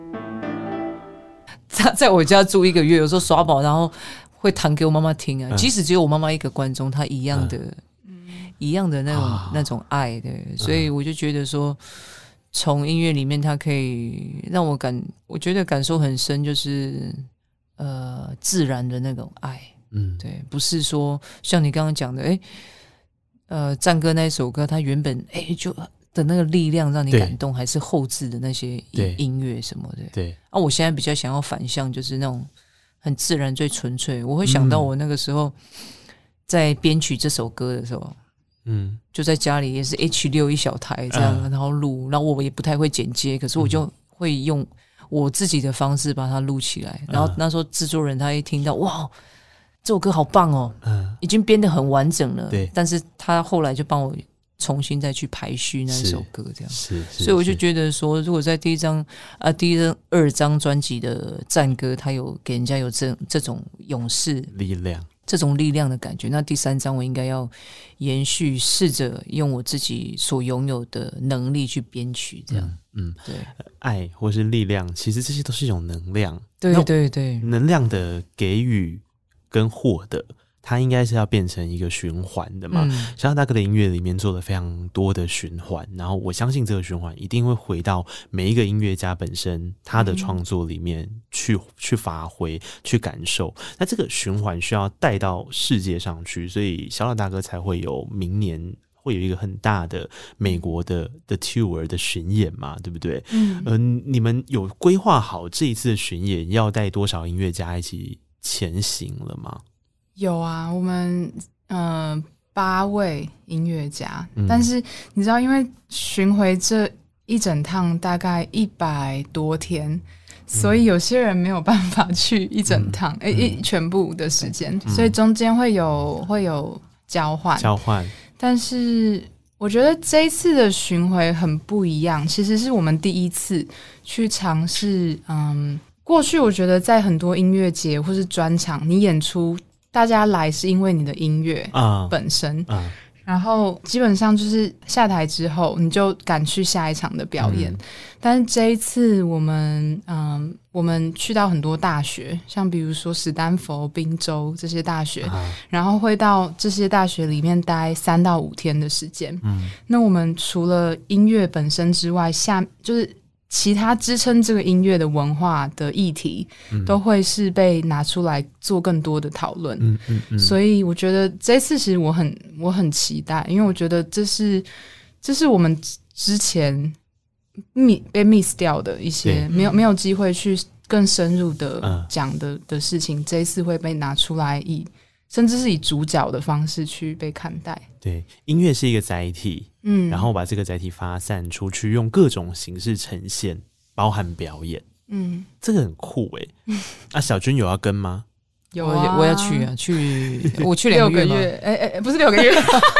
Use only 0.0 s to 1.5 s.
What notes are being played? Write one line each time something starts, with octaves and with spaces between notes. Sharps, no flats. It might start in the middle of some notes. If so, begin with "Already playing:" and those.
Already playing: E3
A2 A3
A1 D4
G4
E4